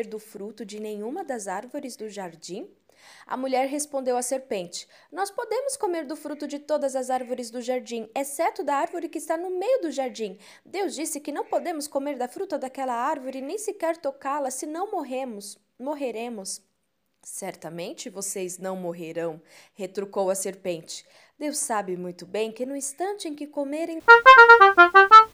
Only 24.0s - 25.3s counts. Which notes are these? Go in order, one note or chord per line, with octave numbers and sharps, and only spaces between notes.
A#4
C5
A#4
A#4
G4
F4
G4
A4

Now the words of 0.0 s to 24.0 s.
do fruto de nenhuma das árvores do jardim? A mulher respondeu à serpente: Nós podemos comer do fruto de todas as árvores do jardim, exceto da árvore que está no meio do jardim. Deus disse que não podemos comer da fruta daquela árvore, nem sequer tocá-la, senão morremos, morreremos. Certamente vocês não morrerão, retrucou a serpente. Deus sabe muito bem que no instante em que comerem